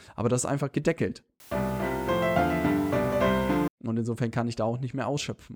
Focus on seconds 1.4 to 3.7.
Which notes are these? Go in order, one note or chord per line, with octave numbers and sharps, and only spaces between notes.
C2 B2 G3 D5
C2 C3 G3 F4
A2 F3 C5
E5
E2 D3 F3 F5
E5
G2 D3 G3
C2 B2 G3 D5
D5
C2 C3 G3 C5
D3 F3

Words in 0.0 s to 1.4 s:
Aber das ist einfach gedeckelt.